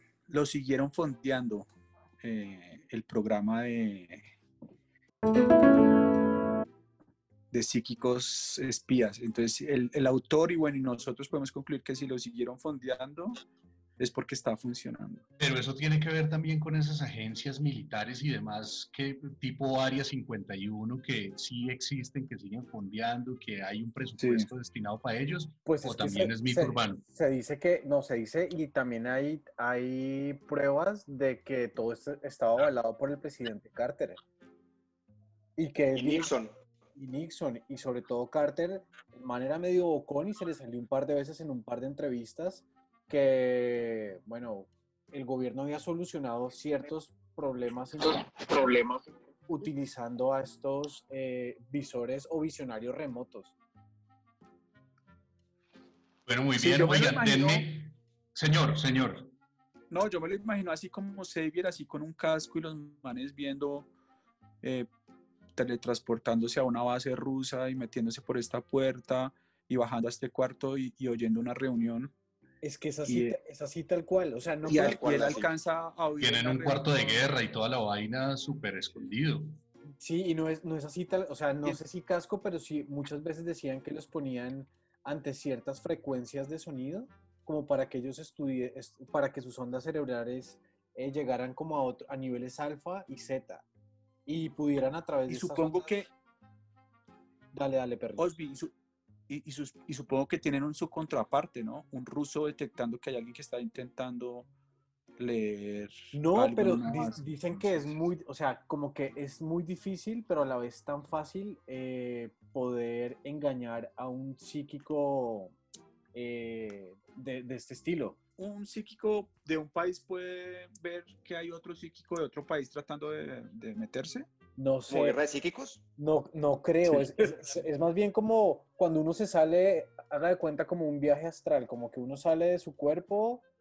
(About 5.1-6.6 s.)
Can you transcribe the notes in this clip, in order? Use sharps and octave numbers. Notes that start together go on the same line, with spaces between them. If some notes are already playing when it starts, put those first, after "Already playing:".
A3
B3
E4
C#4
A3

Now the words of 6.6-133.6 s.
de psíquicos espías. Entonces, el, el autor y bueno, y nosotros podemos concluir que si lo siguieron fondeando es porque está funcionando. Pero eso tiene que ver también con esas agencias militares y demás, que tipo Área 51, que sí existen, que siguen fondeando, que hay un presupuesto destinado para ellos, Pues o es también se- es mito se- urbano. Se dice que, no, se dice, y también hay, hay pruebas de que todo esto estaba avalado por el presidente Carter. Y que Y Nixon. y Nixon, y sobre todo Carter, el man era medio bocón y se le salió un par de veces en un par de entrevistas que, bueno, el gobierno había solucionado ciertos problemas, problemas utilizando a estos eh, visores o visionarios remotos. Bueno, muy bien, oigan, imagino- denme... Señor, señor, No, yo me lo imagino así como Xavier, así con un casco y los manes viendo, eh, teletransportándose a una base rusa y metiéndose por esta puerta y bajando a este cuarto y, y oyendo una reunión. Es que es Y, así, es así tal cual. O sea, no y, al- y cual, él así. alcanza a oír. tienen un cuarto de guerra y toda la vaina súper escondido. Sí, y no es, no es así tal, o sea, no Y- sé si casco, pero sí muchas veces decían que los ponían ante ciertas frecuencias de sonido, como para que ellos estudien, es- para que sus ondas cerebrales eh, llegaran como a, otro- a niveles alfa y zeta y pudieran a través de Y supongo ondas- que, Dale, dale, perro. Osby, y, su- y- y sus- y supongo que tienen un su contraparte, ¿no? Un ruso detectando que hay alguien que está intentando leer. No, pero di- dicen que es muy, o sea, como que es muy difícil, pero a la vez tan fácil eh, poder engañar a un psíquico eh, de, de este estilo. un psíquico de un país puede ver que hay otro psíquico de otro país tratando de, de meterse. No ¿Como sé, guerra de psíquicos? no, no creo. Sí. Es, es- es más bien como cuando uno se sale, haga de cuenta como un viaje astral, como que uno sale de su cuerpo